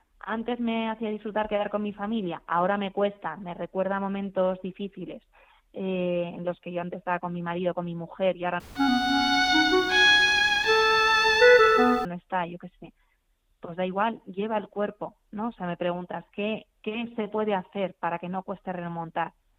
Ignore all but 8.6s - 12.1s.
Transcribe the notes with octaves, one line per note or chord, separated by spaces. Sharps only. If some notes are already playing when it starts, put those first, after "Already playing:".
C#4 F#5
B3
C#4
D#4
F#4
G#5
A4 A5
B4
A4
B3